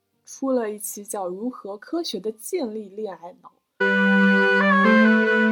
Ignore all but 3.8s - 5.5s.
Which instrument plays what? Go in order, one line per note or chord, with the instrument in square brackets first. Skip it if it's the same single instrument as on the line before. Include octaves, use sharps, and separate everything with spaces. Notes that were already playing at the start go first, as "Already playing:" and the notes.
Already playing: [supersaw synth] G3 [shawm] B4
[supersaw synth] G3
[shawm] D5
C#5
[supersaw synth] A3 [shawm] C5
[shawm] B4
B4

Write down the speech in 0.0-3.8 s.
出了一期叫《如何科学的建立恋爱脑》，